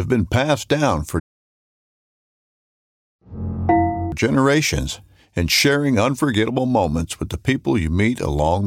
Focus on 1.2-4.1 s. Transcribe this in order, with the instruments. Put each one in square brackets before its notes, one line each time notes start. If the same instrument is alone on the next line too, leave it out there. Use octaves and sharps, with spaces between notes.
[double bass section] F1 F#2
[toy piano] E4 F5